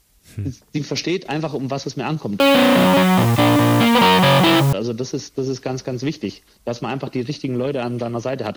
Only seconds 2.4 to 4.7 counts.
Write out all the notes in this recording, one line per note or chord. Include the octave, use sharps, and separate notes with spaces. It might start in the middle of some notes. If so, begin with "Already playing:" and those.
Already playing: C#4
B3
F#3
F#3
A#2
A#2 D4
A#2
A#3
B4
F#3 A#4
C#3 C#5
C#3 E4